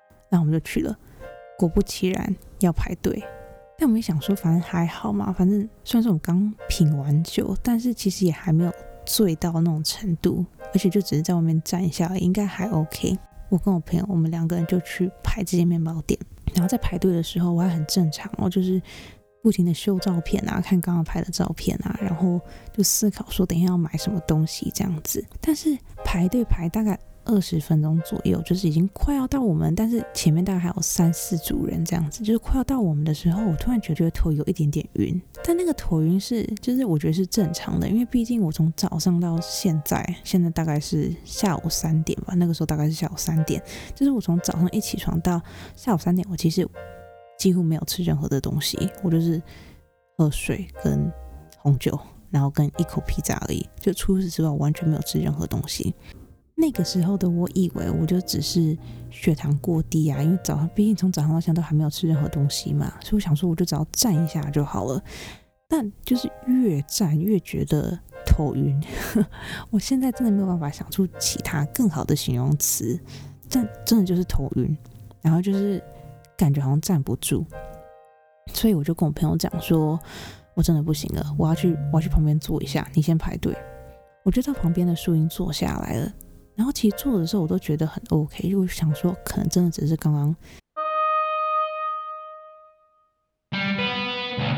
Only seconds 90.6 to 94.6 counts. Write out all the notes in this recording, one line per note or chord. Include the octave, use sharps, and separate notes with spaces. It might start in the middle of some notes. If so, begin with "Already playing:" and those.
D#5
G3
B3 B4
C#2 A#2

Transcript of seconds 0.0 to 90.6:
然后我们就去了，果不其然要排队，但我们想说反正还好嘛，反正虽然说我们刚品完酒，但是其实也还没有。醉到那种程度，而且就只是在外面站一下，应该还 OK。我跟我朋友，我们两个人就去排这间面包店，然后在排队的时候，我还很正常哦，就是不停的修照片啊，看刚刚拍的照片啊，然后就思考说等一下要买什么东西这样子。但是排队排大概。二十分钟左右，就是已经快要到我们，但是前面大概还有三四组人这样子，就是快要到我们的时候，我突然觉得头有一点点晕，但那个头晕是，就是我觉得是正常的，因为毕竟我从早上到现在，现在大概是下午三点吧，那个时候大概是下午三点，就是我从早上一起床到下午三点，我其实几乎没有吃任何的东西，我就是喝水跟红酒，然后跟一口披萨而已，就除此之外，我完全没有吃任何东西。那个时候的我以为我就只是血糖过低啊，因为早上毕竟从早上到现在都还没有吃任何东西嘛，所以我想说我就只要站一下就好了。但就是越站越觉得头晕，我现在真的没有办法想出其他更好的形容词，但真的就是头晕，然后就是感觉好像站不住，所以我就跟我朋友讲说，我真的不行了，我要去我要去旁边坐一下，你先排队。我就在旁边的树荫坐下来了。然后其实做的时候我都觉得很 OK，就想说可能真的只是刚刚